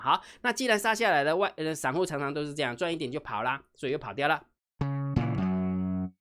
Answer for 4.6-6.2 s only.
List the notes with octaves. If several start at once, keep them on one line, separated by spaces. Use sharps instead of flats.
C#3
A#2 C#3 E3
F#2 F#3